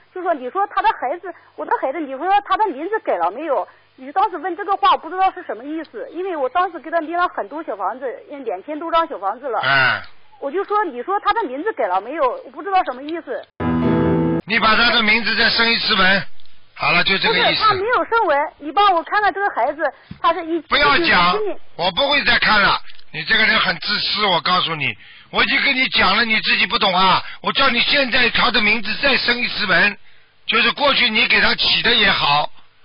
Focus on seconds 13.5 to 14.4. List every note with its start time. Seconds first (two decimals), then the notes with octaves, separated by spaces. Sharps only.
13.60 E2
13.82 C3 E3 A3
14.05 E2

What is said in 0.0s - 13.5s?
就说你说他的孩子，我的孩子，你说他的名字改了没有？你当时问这个话，我不知道是什么意思，因为我当时给他念了很多小房子，嗯两千多张小房子了，哎，我就说你说他的名字改了没有？我不知道什么意思。